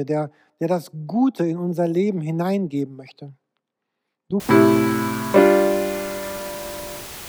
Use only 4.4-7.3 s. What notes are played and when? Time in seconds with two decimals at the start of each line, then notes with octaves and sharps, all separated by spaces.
4.49 A2 C3 E4
5.34 G3 D4 F4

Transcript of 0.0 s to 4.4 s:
der, der das Gute in unser Leben hineingeben möchte. Du